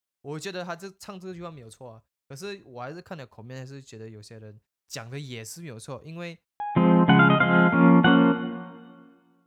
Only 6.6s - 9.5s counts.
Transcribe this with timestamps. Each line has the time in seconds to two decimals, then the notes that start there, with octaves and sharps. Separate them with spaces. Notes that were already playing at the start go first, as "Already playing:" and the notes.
Already playing: G#5
6.76 F3 G#3 C4
7.08 C#3 F3 G#3 F#5
7.19 F5
7.30 D#5
7.40 F3 G#3 C4 F5
7.72 F3 A#3 C#4
8.04 F3 A#3 C#4 F#5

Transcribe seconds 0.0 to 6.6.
我觉得他这唱这句话没有错啊。可是我还是看了口面，还是觉得有些人讲的也是没有错，因为